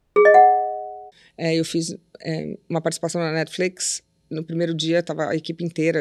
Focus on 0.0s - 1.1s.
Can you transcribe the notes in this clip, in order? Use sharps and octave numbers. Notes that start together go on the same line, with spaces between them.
G#4
D#5
F#5